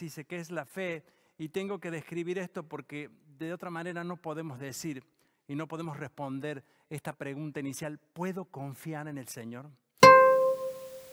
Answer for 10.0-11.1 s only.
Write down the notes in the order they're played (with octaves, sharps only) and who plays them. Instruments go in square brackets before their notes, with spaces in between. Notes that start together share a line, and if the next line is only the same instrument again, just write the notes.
[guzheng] C5